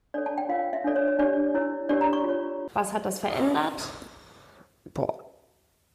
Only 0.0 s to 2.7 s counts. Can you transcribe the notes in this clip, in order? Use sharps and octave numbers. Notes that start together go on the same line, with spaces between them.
D4 A4 C#5 D5
A5
G5
F4 A#4 C#5 F5
E5
D4 A4 C#5 D5
C#5
C#5
D4 G4 C#5 D5
E4 A#4 C#5
D4 G4 A#4 C#5 D5
A#5
C#6
F4 C#5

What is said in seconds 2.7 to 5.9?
Was hat das verändert? boah,